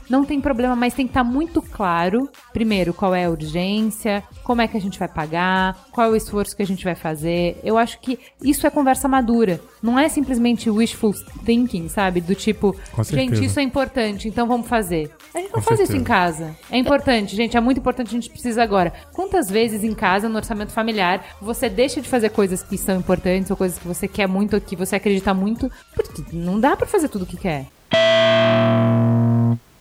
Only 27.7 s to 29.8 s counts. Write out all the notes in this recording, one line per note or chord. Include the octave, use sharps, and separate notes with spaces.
A#2 E5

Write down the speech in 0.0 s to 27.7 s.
Não tem problema, mas tem que estar muito claro, primeiro, qual é a urgência, como é que a gente vai pagar, qual é o esforço que a gente vai fazer. Eu acho que isso é conversa madura. Não é simplesmente wishful thinking, sabe? Do tipo, gente, isso é importante, então vamos fazer. A gente não Com faz isso certeza. em casa. É importante, gente, é muito importante, a gente precisa agora. Quantas vezes em casa, no orçamento familiar, você deixa de fazer coisas que são importantes ou coisas que você quer muito, ou que você acredita muito, porque não dá pra fazer tudo o que quer.